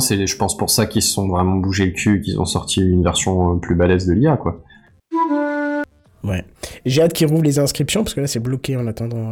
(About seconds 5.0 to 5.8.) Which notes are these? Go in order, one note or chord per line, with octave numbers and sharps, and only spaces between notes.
E4
D4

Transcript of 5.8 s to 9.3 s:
ouais. J'ai hâte qu'ils rouvrent les inscriptions parce que là, c'est bloqué en attendant.